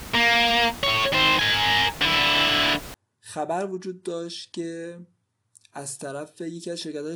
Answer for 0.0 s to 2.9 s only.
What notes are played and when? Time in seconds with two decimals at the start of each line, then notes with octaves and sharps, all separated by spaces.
0.14 A#3
0.83 A2 C#5
1.12 D#3 C5
1.39 A#4 G#5
2.02 D3 E4